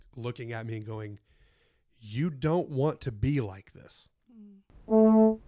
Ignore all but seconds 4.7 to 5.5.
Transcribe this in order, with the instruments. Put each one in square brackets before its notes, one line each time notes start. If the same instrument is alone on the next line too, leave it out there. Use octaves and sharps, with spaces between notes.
[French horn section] A3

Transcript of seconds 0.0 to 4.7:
looking at me and going, "You don't want to be like this," hmm.